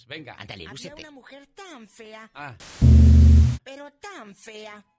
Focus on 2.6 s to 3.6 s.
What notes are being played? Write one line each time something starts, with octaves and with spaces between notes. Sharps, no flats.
D#2 B2 A3 B3